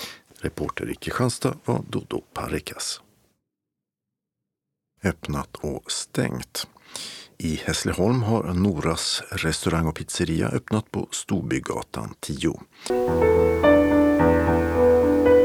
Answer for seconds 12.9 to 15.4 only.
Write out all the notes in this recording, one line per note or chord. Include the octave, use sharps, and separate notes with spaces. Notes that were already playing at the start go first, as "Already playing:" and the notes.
Already playing: B3 F#4
E2
A4
E2
D4 D5
D4
E2
E2
B3
D4
B4